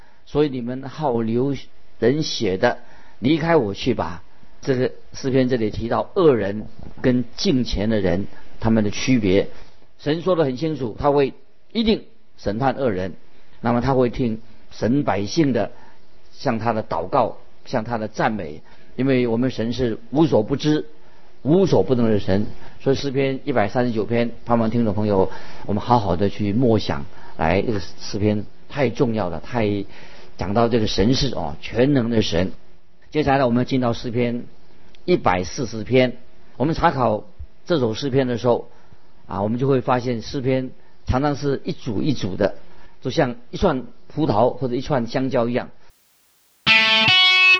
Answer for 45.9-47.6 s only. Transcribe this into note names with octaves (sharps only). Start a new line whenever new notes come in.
A3
F#4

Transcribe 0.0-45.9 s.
所以你们好流人血的，离开我去吧。这个诗篇这里提到恶人跟敬虔的人他们的区别，神说的很清楚，他会一定审判恶人，那么他会听神百姓的向他的祷告，向他的赞美，因为我们神是无所不知、无所不能的神，所以诗篇一百三十九篇，盼望听众朋友我们好好的去默想，来这个诗篇太重要了，太讲到这个神是哦全能的神。接下来我们进到诗篇一百四十篇。我们查考这首诗篇的时候，啊，我们就会发现诗篇常常是一组一组的，就像一串葡萄或者一串香蕉一样，